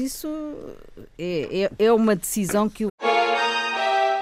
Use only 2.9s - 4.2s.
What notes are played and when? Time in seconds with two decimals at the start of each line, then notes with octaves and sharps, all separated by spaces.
3.02 A#3 F4 G#4 A4 C#5 F5
3.35 A#5 D#6 G6
3.73 G4 E5